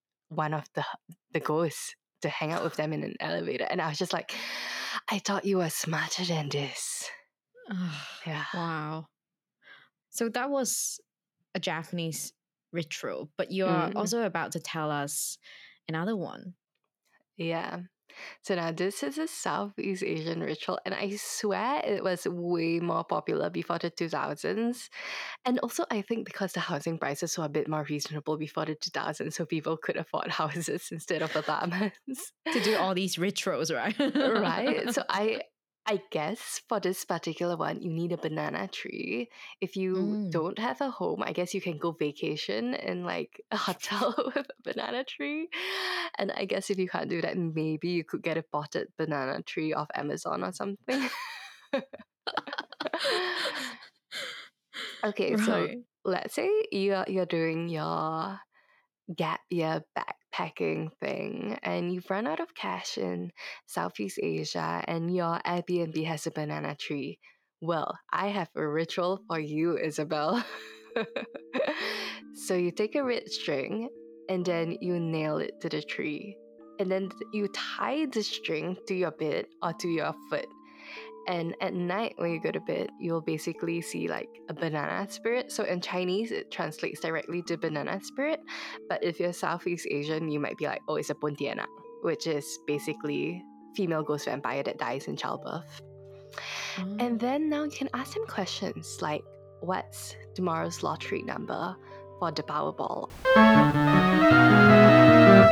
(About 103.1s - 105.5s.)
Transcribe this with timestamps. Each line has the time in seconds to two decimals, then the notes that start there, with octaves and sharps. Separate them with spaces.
103.25 C5
103.36 A3 C#5
103.55 D3
103.74 D3
103.87 D#5
103.93 F#3
104.12 D#4
104.21 E5
104.30 B2 F5
104.50 G#3 F5
104.69 B2 E5
104.89 D#4
105.08 A#2
105.26 G3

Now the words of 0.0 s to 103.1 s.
one of the the ghosts to hang out with them in an elevator. And I was just like, I thought you were smarter than this. Yeah. wow. So that was a Japanese ritual, but you are Mm. also about to tell us another one. Yeah. So now this is a Southeast Asian ritual, and I swear it was way more popular before the 2000s. And also, I think because the housing prices were a bit more reasonable before the 2000s, so people could afford houses instead of apartments. To do all these rituals, right? right? So I I guess for this particular one, you need a banana tree. If you Mm. don't have a home, I guess you can go vacation in like a hotel with a banana tree. And I guess if you can't do that, maybe you could get a potted banana tree off Amazon or something. okay, so let's say you're you're doing your gap year backpacking thing and you've run out of cash in Southeast Asia and your Airbnb has a banana tree. Well, I have a ritual for you, Isabel. so you take a red string and then you nail it to the tree. And then you tie the string to your bed or to your foot. And at night, when you go to bed, you'll basically see like a banana spirit. So in Chinese, it translates directly to banana spirit. But if you're Southeast Asian, you might be like, oh, it's a pontianak, which is basically female ghost vampire that dies in childbirth. Oh. And then now you can ask them questions like, what's tomorrow's lottery number for the Powerball?